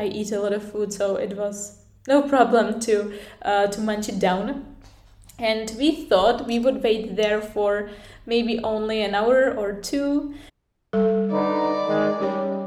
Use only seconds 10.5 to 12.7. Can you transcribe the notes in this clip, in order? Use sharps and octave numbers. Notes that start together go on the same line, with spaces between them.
G3 A4
D3 D#4 B4 D5
D#3 G#3
G3 C#4 G4 C#5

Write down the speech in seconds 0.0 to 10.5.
I eat a lot of food, so it was no problem to, uh, to munch it down. And we thought we would wait there for maybe only an hour or two,